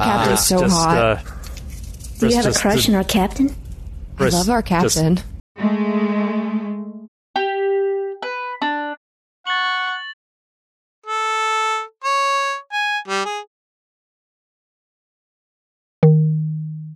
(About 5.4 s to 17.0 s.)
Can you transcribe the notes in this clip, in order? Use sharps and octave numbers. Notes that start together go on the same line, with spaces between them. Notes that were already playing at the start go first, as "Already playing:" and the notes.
G#3 A3
G4
B4
D4
F#5 C#6 A6 F#7
A4
C#5
G#5
G3
G#4
D#3